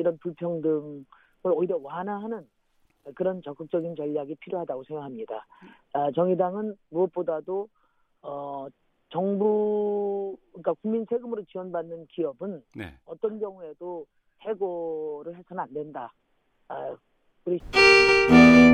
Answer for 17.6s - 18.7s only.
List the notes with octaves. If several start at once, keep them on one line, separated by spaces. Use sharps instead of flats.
G4 A#4
E2 B3 D5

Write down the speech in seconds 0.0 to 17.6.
이런 불평등을 오히려 완화하는 그런 적극적인 전략이 필요하다고 생각합니다. 아, 정의당은 무엇보다도 어, 정부 그러니까 국민 세금으로 지원받는 기업은 네. 어떤 경우에도 해고를 해서는 안 된다. 아, 우리